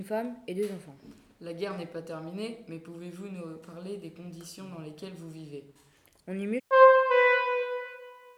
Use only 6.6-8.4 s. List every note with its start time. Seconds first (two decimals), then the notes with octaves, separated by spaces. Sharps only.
6.72 C5
7.10 B4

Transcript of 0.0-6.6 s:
femme et deux enfants. La guerre n'est pas terminée, mais pouvez-vous nous parler des conditions dans lesquelles vous vivez? On est mieux